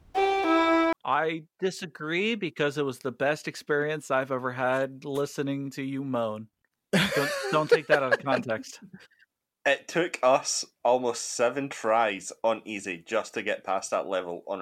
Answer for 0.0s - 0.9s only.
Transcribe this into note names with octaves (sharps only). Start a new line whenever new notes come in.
G4
E4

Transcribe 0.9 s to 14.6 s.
I disagree because it was the best experience I've ever had listening to you moan. Don't, don't take that out of context. It took us almost seven tries on easy just to get past that level on